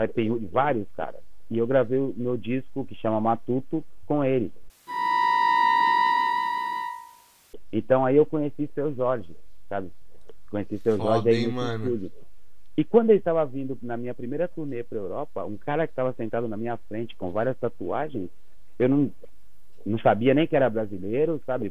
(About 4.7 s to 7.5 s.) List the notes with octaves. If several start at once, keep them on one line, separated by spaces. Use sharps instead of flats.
A#5 B5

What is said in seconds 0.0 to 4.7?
vários caras. E eu gravei o meu disco que chama Matuto com ele.